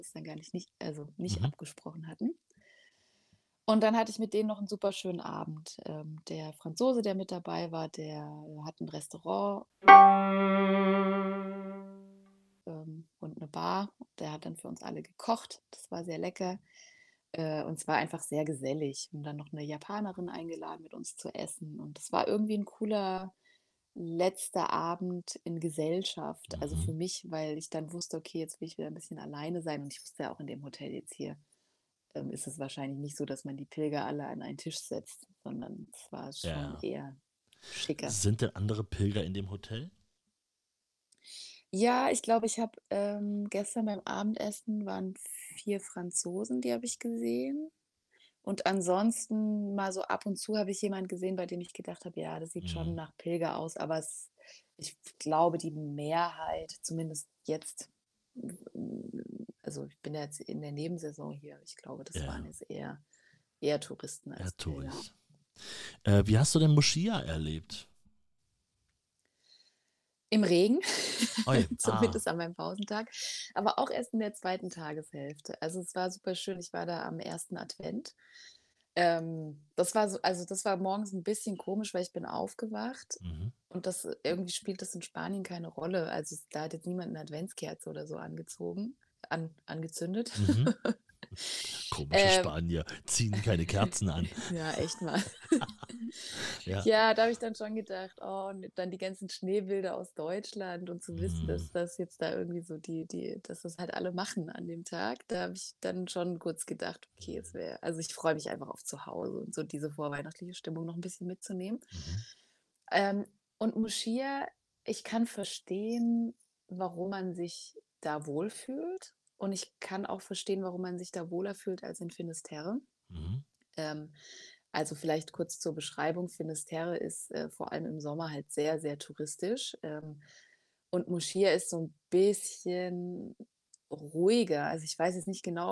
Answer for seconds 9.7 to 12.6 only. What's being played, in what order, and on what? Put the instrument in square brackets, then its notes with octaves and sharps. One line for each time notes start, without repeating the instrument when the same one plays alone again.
[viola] G3 [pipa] G4 C#6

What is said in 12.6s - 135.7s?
ähm, und eine Bar. Der hat dann für uns alle gekocht. Das war sehr lecker. Äh, und es war einfach sehr gesellig. Und dann noch eine Japanerin eingeladen, mit uns zu essen. Und es war irgendwie ein cooler letzter Abend in Gesellschaft. Also für mhm. mich, weil ich dann wusste, okay, jetzt will ich wieder ein bisschen alleine sein. Und ich wusste ja auch in dem Hotel jetzt hier, ähm, ist es wahrscheinlich nicht so, dass man die Pilger alle an einen Tisch setzt, sondern es war schon ja. eher schicker. Sind denn andere Pilger in dem Hotel? Ja, ich glaube, ich habe ähm, gestern beim Abendessen waren vier Franzosen, die habe ich gesehen. Und ansonsten mal so ab und zu habe ich jemanden gesehen, bei dem ich gedacht habe, ja, das sieht mhm. schon nach Pilger aus, aber es, ich glaube, die Mehrheit, zumindest jetzt also ich bin ja jetzt in der Nebensaison hier. Ich glaube, das ja. waren jetzt eher, eher Touristen als Touristen. Äh, wie hast du denn Moschia erlebt? Im Regen, zumindest ah. an meinem Pausentag, aber auch erst in der zweiten Tageshälfte. Also es war super schön. Ich war da am ersten Advent. Ähm, das war so, also das war morgens ein bisschen komisch, weil ich bin aufgewacht mhm. und das irgendwie spielt das in Spanien keine Rolle. Also da hat jetzt niemand eine Adventskerze oder so angezogen an, angezündet. Mhm. Komische ähm, Spanier ziehen keine Kerzen an. ja, echt mal. Ja. Ja, da habe ich dann schon gedacht, oh, und dann die ganzen Schneebilder aus Deutschland und zu wissen, Mhm. dass das jetzt da irgendwie so die, die, dass das halt alle machen an dem Tag, da habe ich dann schon kurz gedacht, okay, es wäre, also ich freue mich einfach auf zu Hause und so diese vorweihnachtliche Stimmung noch ein bisschen mitzunehmen. Mhm. Ähm, und Moschia, ich kann verstehen, warum man sich da wohlfühlt. Und ich kann auch verstehen, warum man sich da wohler fühlt als in Finisterre. Mhm. Ähm, also vielleicht kurz zur Beschreibung. Finisterre ist äh, vor allem im Sommer halt sehr, sehr touristisch. Ähm, und Moschia ist so ein bisschen ruhiger. Also ich weiß jetzt nicht genau,